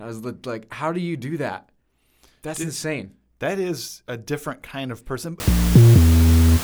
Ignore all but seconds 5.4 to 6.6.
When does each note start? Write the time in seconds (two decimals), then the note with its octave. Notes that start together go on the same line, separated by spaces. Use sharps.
5.48 A#1
5.75 A#2
5.96 E2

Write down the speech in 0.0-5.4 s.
And I was like, how do you do that? That's insane. That is a different kind of person.